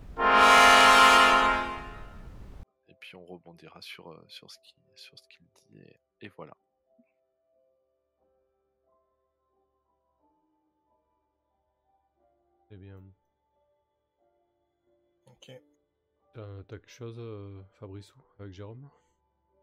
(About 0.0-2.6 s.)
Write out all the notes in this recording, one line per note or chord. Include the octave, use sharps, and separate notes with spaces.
G#3 A3 C4 F4 A#4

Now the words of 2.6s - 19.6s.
et puis on rebondira sur euh, sur ce qui sur ce qu'il dit et, et voilà. Eh bien. Ok. T'as t'as quelque chose, euh, Fabrice, ou avec Jérôme?